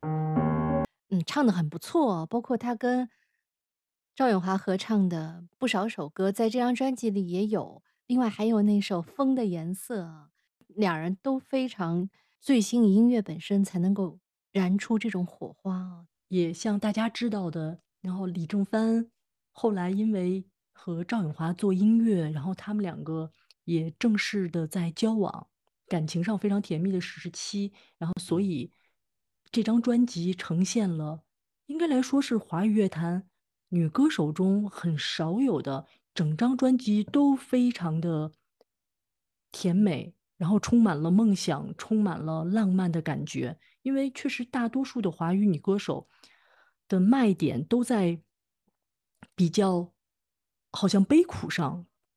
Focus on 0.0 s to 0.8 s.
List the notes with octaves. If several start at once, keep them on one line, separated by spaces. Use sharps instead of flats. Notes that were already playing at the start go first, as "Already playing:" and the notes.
D#3
D#2
C#4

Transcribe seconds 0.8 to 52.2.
嗯，唱的很不错，包括他跟赵咏华合唱的不少首歌，在这张专辑里也有。另外还有那首《风的颜色》，两人都非常醉心于音乐本身，才能够燃出这种火花。也像大家知道的，然后李正帆后来因为和赵咏华做音乐，然后他们两个也正式的在交往，感情上非常甜蜜的时期，然后所以。这张专辑呈现了，应该来说是华语乐坛女歌手中很少有的，整张专辑都非常的甜美，然后充满了梦想，充满了浪漫的感觉。因为确实大多数的华语女歌手的卖点都在比较好像悲苦上，